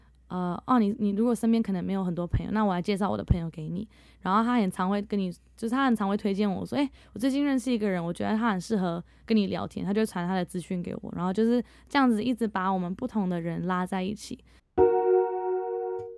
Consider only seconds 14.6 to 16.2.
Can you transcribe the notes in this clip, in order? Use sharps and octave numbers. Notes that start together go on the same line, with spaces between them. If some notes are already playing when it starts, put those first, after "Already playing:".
F#4 A#4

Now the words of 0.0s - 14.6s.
呃哦，你你如果身边可能没有很多朋友，那我来介绍我的朋友给你。然后他很常会跟你，就是他很常会推荐我说，诶，我最近认识一个人，我觉得他很适合跟你聊天，他就传他的资讯给我。然后就是这样子一直把我们不同的人拉在一起。